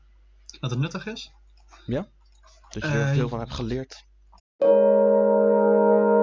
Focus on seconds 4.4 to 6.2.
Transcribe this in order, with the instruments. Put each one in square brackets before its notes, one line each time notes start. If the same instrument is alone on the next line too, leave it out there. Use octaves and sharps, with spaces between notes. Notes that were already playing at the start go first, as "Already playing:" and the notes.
[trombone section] G#3 D#4 A#4 [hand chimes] C#5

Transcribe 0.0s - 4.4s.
dat het nuttig is? is? Dat je er Eh, veel van hebt geleerd?